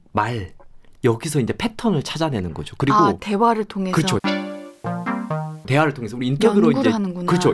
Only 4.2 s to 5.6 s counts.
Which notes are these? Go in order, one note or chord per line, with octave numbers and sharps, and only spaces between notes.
G3 D4 F4 C#5 D5
A#2 F3
G3 A#3 C4
D#3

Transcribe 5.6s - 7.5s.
대화를 통해서 우리 인터뷰로 이제 하는구나. 그렇죠.